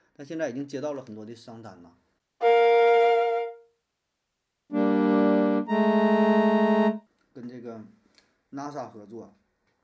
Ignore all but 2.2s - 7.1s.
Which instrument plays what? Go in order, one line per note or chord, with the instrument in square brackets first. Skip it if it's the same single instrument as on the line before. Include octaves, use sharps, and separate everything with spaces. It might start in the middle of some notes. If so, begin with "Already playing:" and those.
[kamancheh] A#4 F5
[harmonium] G3 A#3 D4
G#3 A3 A#5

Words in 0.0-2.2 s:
但现在已经接到了很多的商单呐，